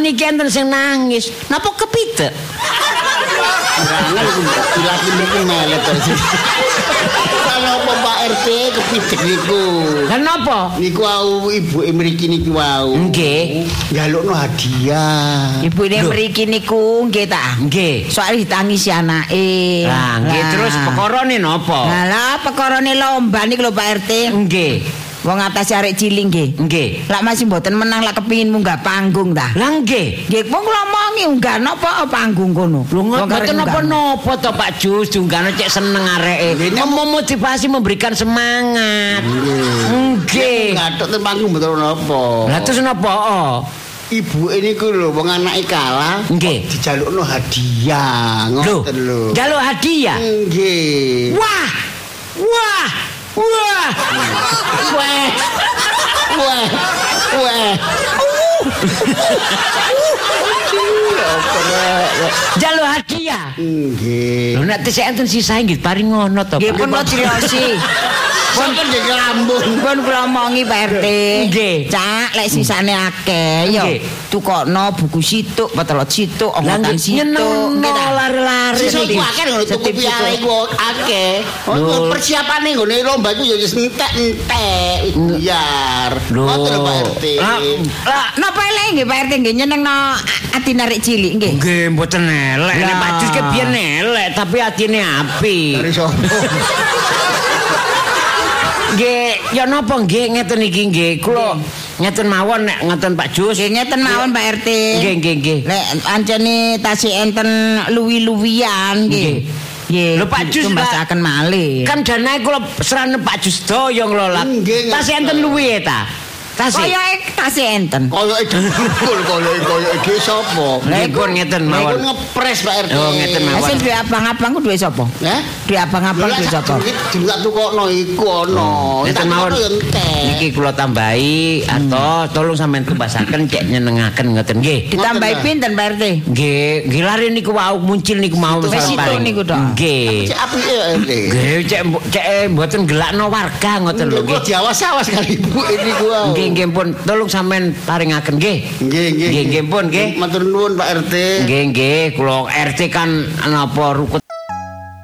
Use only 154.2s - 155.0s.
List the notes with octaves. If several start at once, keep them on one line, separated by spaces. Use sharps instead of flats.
E5
F#2 G#5